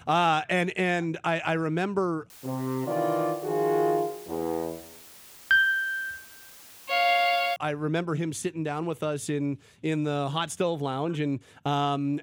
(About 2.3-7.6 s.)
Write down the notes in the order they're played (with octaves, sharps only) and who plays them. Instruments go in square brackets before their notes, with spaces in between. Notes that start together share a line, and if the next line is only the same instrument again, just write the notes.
[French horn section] C3
D#3 E3 F4 D5
D#3 F3 F4 F#4 G#4
E2
[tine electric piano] G6
[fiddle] C#5 F5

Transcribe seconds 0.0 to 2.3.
Uh, and and I, I remember